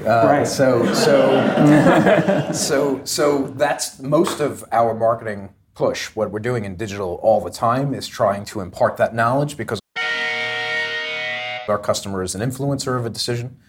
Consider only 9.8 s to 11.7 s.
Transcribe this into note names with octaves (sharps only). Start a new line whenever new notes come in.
A#4 D#5 F#5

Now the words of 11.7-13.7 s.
our customer is an influencer of a decision.